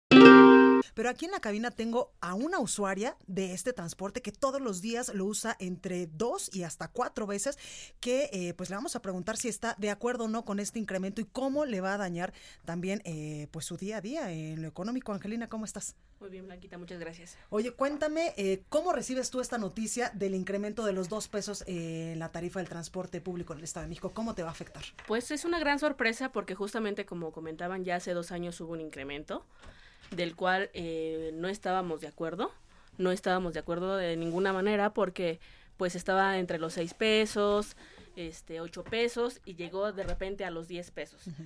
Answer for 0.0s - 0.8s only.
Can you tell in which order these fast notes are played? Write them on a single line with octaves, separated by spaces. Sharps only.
C4 G4 A#4 C5